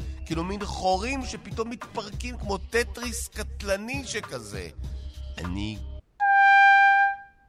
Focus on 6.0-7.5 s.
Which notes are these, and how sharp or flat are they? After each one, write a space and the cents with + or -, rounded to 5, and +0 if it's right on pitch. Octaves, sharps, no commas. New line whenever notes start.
G5 +20